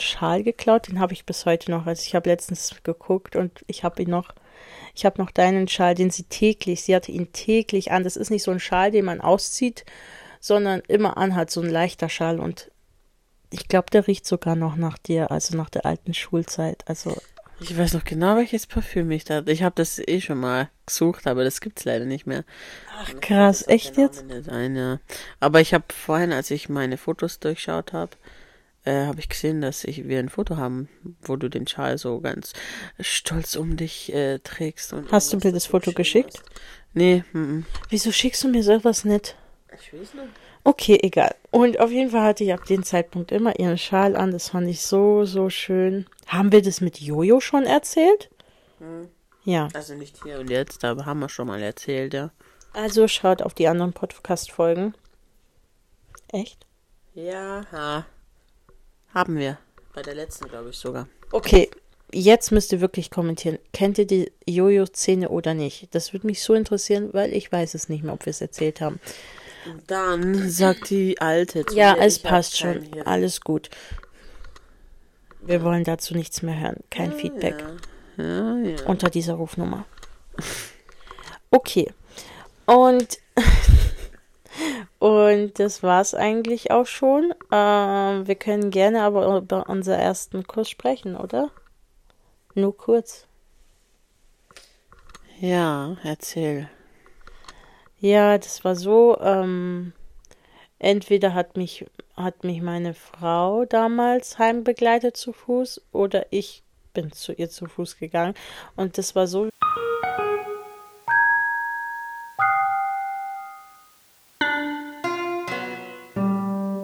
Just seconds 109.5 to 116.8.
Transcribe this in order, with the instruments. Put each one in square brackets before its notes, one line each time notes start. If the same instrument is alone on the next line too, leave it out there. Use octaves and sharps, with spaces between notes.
[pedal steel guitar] D#6
A#4
F#5
G#4
[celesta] A#5 G6 G#6
G5 D#6 F6 F#6 C7
[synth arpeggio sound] D4
[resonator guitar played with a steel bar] F4
F#3 B3
[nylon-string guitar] G3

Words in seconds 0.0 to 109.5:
Schal geklaut, den habe ich bis heute noch. Also ich habe letztens geguckt und ich habe ihn noch ich habe noch deinen Schal, den sie täglich, sie hatte ihn täglich an. Das ist nicht so ein Schal, den man auszieht, sondern immer anhat, so ein leichter Schal. Und ich glaube, der riecht sogar noch nach dir, also nach der alten Schulzeit. Also ich weiß noch genau, welches Parfüm ich da. Ich habe das eh schon mal gesucht, aber das gibt's leider nicht mehr. Ach krass, echt jetzt? Sein, ja. Aber ich habe vorhin, als ich meine Fotos durchschaut habe, äh, habe ich gesehen, dass ich, wir ein Foto haben, wo du den Schal so ganz stolz um dich äh, trägst. Und Hast du mir das Foto geschickt? Hast. Nee. M -m. Wieso schickst du mir sowas nicht? Ich weiß nicht. Okay, egal. Und auf jeden Fall hatte ich ab dem Zeitpunkt immer ihren Schal an. Das fand ich so, so schön. Haben wir das mit Jojo schon erzählt? Hm. Ja. Also nicht hier und jetzt, aber haben wir schon mal erzählt, ja. Also schaut auf die anderen Podcast-Folgen. Echt? Ja, ha. Haben wir. Bei der letzten, glaube ich, sogar. Okay, jetzt müsst ihr wirklich kommentieren. Kennt ihr die Jojo-Szene oder nicht? Das würde mich so interessieren, weil ich weiß es nicht mehr, ob wir es erzählt haben. Dann sagt die Alte. Zu ja, es passt schon. Hier. Alles gut. Wir wollen dazu nichts mehr hören. Kein ja, Feedback. Ja. Ja, Unter dieser Rufnummer. Okay. Und Und das war's eigentlich auch schon. Ähm, wir können gerne aber über unseren ersten Kurs sprechen, oder? Nur kurz. Ja, erzähl. Ja, das war so. Ähm, entweder hat mich hat mich meine Frau damals heimbegleitet zu Fuß oder ich bin zu ihr zu Fuß gegangen. Und das war so,